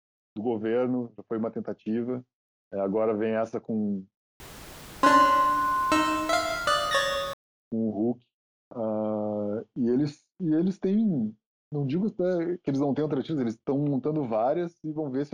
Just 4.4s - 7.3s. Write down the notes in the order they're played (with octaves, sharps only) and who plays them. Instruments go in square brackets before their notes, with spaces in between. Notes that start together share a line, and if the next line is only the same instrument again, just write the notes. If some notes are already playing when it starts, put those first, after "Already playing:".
[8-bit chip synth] C#4 D4 [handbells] C6 F#6
[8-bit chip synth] D#4 E6
E5 F5
[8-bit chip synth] D5 F#6 [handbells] D#6
[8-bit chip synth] C#5 A6 A#6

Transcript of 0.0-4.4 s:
do governo já foi uma tentativa. É, agora vem essa com,